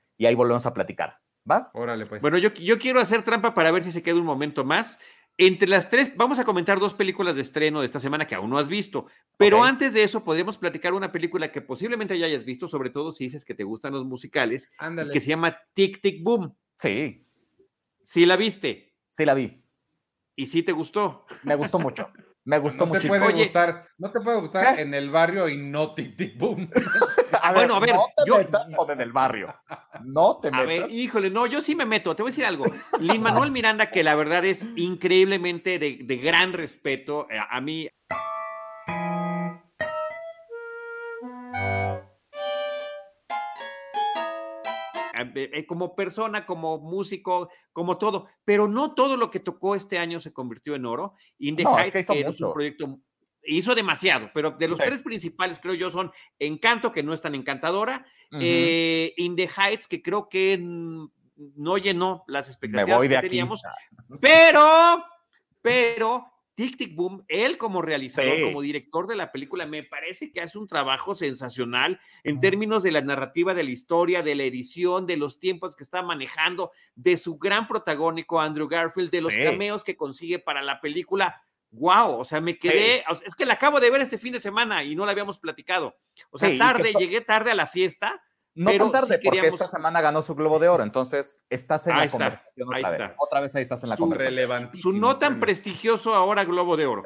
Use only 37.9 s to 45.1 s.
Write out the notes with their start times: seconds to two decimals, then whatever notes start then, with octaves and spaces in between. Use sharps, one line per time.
38.11 E5 A5 C#6 D6
38.88 F3 E4 B4 D#5 G#5
39.81 D#5 A#5 E6
40.10 E5
40.50 A#4
41.21 B3
41.53 G2 F#5 G5
41.87 C#5
42.34 D5 G5
43.30 F5 G#5 A5 C6
43.56 C#5 A#5 B5
43.94 A4 G#5
44.15 E4 C#5 A#5 D#6
44.65 E5 G5 B5
44.94 E4 F4 E5 A#5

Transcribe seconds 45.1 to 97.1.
eh, como persona, como músico, como todo, pero no todo lo que tocó este año se convirtió en oro. In the Heights, que, es un proyecto hizo demasiado, pero de los tres principales creo yo son Encanto, que no es tan encantadora, eh, In the Heights, que creo que no llenó las expectativas que teníamos, pero, pero Tic Tic Boom, él como realizador, como director de la película, me parece que hace un trabajo sensacional en términos de la narrativa de la historia, de la edición, de los tiempos que está manejando, de su gran protagónico Andrew Garfield, de los cameos que consigue para la película. Wow, o sea, me quedé, es que la acabo de ver este fin de semana y no la habíamos platicado. O sea, tarde, llegué tarde a la fiesta no tan tarde, porque esta semana ganó su Globo de Oro, entonces estás en la conversación otra vez. Otra vez ahí estás en la conversación. Su no tan prestigioso ahora Globo de Oro.